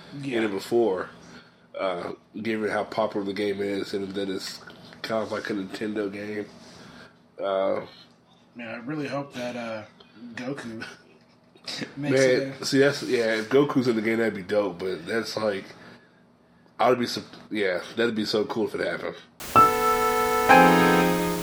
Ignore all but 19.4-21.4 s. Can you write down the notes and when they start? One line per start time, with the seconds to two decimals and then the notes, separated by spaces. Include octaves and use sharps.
19.56 B3 A4 E6
20.49 F3 C4 D#4 G#4 G5 G#5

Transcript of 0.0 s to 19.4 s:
in it before, uh, given how popular the game is and that it's kind of like a Nintendo game. Uh, Man, I really hope that uh, Goku. Man, see that's yeah. If Goku's in the game, that'd be dope. But that's like, I would be so yeah. That'd be so cool if it happened.